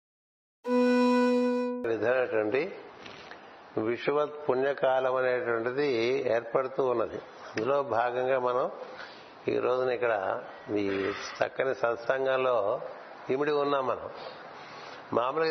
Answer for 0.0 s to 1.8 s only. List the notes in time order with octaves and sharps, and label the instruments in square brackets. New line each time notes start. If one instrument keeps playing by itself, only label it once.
[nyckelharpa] B3 [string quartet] B4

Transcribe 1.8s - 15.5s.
విధమైనటువంటి విషువత్ పుణ్యకాలం అనేటువంటిది ఏర్పడుతూ ఉన్నది. అందులో భాగంగా మనం ఈ రోజున ఇక్కడ ఈ చక్కని సత్సంగంలో ఇమిడి ఉన్నాం మనం. మామూలుగా